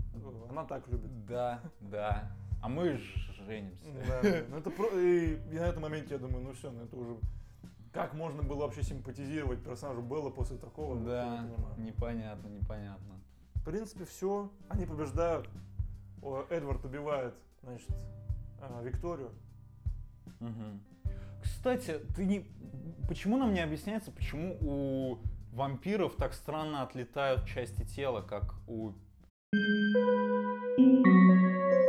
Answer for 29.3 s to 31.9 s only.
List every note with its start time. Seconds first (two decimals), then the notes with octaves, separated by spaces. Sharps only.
29.53 G#3 G6
29.95 B4
30.78 B3 C4
31.04 F#3 C#6 A#6 B6
31.29 C#5
31.72 C5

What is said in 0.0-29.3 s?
э, она так любит. Да, да. А мы женимся. Да, ну это про... и, и на этом моменте я думаю, ну все, ну это уже... Как можно было вообще симпатизировать персонажу Белла после такого? не Да, понимаю. непонятно, непонятно. В принципе, все. Они побеждают. Эдвард убивает, значит, э, Викторию. Мгм. Кстати, ты не... Почему нам не объясняется, почему у вампиров так странно отлетают части тела, как у